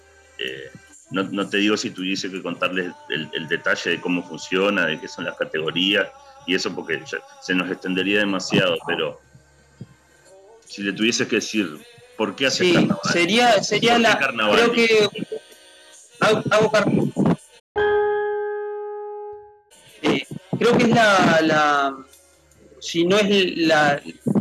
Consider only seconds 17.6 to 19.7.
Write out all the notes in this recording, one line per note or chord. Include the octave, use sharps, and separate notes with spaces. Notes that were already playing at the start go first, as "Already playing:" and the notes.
G#4 G6 G#6